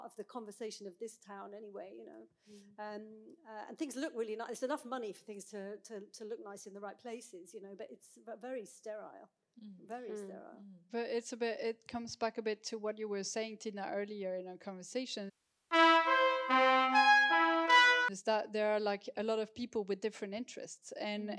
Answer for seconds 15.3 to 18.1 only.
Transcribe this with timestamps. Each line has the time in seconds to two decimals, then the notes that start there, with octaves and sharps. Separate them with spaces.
15.73 E4
16.07 C5
16.50 C4
16.92 G#5
17.31 E4
17.67 B4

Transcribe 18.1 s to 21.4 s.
Is that there are like a lot of people with different interests, and mm.